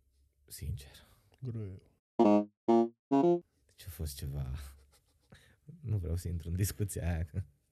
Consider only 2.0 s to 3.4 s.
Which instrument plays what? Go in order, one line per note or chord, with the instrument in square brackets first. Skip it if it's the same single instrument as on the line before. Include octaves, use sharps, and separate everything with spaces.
[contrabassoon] A#2
G#2
A#2
C#3
F3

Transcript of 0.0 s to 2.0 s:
Sincer, greu.